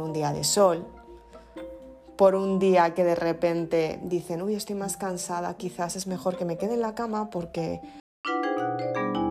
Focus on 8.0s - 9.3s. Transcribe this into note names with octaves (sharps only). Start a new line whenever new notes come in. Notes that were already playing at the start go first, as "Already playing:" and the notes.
D4 E4 F4 B4 F#5
D#4 G#4 C5 G5
B2 F#5 F#6
C5 D5
G3 B3 D4 G#4
D#2 E4 G#5